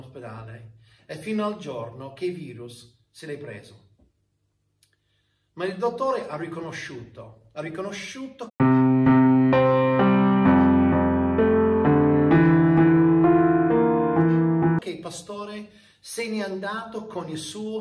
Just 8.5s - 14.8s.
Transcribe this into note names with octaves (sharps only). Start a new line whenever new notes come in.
C3
C3
C4
G3
F2
F2
A3
D3
E3
E3
F4
A#3
E3
E3